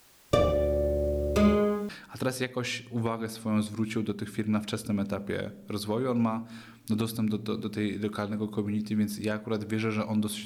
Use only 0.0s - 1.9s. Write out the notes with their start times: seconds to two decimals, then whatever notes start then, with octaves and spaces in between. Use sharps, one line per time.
0.33 D2 A#2 D5
1.36 G#3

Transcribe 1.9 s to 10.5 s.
a teraz jakoś uwagę swoją zwrócił do tych firm na wczesnym etapie rozwoju. On ma no, dostęp do, do, do tej lokalnego community, więc ja akurat wierzę, że on dosyć